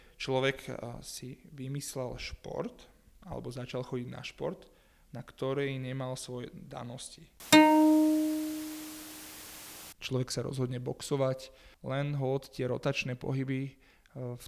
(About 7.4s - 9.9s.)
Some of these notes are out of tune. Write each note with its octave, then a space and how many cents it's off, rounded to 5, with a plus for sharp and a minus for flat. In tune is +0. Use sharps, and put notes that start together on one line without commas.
D#4 -10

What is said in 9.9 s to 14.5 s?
Človek sa rozhodne boxovať, len hod tie rotačné pohyby v